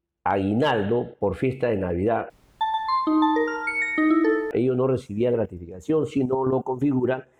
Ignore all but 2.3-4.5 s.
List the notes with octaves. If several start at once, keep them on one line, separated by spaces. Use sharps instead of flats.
A5
A5
C6
D#4
A5
A#4
F6
C#7
A#6
D#4
E4
A4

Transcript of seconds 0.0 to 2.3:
aguinaldo por fiesta de Navidad.